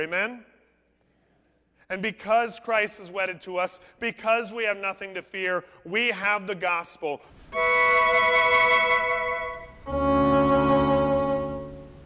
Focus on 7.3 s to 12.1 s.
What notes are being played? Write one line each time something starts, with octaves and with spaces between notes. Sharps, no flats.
B4 E5 C#6
D2 C#4